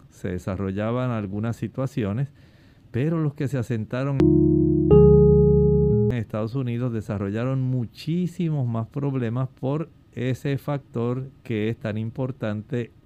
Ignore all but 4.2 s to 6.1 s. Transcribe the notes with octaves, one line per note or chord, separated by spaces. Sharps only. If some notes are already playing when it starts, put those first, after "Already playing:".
Already playing: D#2 D3 F3 G#3 D#4 F4
D2 D3 F3 G#3 G#4
A#2 G#3